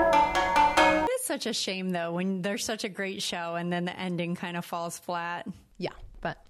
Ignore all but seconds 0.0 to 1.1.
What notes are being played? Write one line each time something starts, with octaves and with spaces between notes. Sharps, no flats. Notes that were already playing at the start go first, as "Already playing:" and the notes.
Already playing: F#3 E4
D4
F#3
D4
F#3 D#4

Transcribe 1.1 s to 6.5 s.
is such a shame though when there's such a great show and then the ending kind of falls flat. Yeah, but